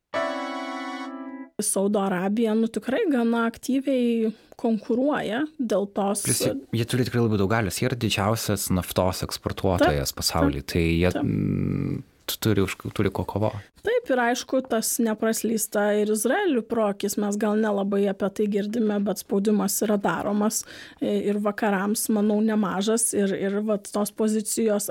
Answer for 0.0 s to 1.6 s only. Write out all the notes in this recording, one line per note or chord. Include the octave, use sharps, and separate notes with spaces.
C4 C#4 E4 D5 E5 F#5 B5 C#6